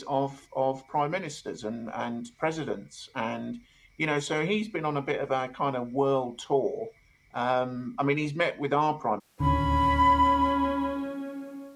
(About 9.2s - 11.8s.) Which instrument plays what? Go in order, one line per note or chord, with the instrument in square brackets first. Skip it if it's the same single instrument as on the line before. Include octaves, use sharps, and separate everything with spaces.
[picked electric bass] D1 D#2 D3 [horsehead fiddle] C#4 [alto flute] B5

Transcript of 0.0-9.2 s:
of of prime ministers and and presidents, and you know, so he's been on a bit of a kind of world tour. Um, I mean, he's met with our prime